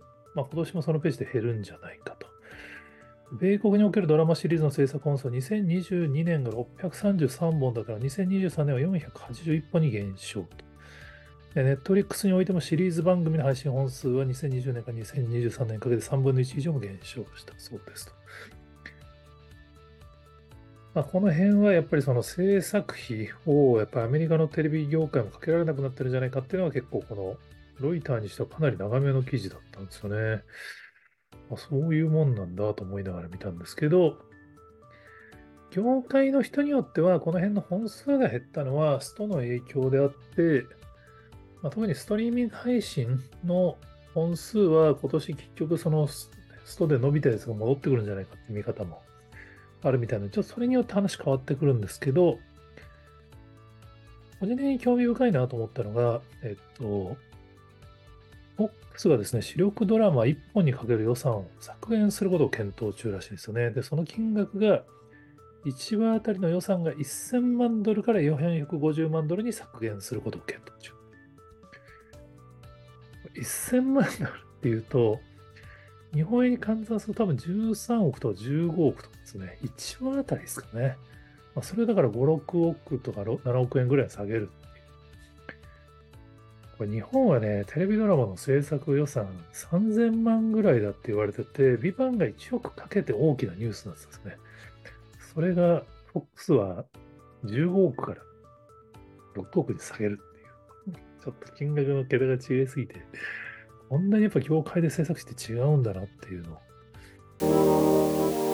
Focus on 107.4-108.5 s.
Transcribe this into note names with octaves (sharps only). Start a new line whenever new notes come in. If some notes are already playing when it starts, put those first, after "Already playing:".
Already playing: D#2 D#3 G3
E4
D#4
C#4
D#4
D#4
E4
D#3 G3 A#3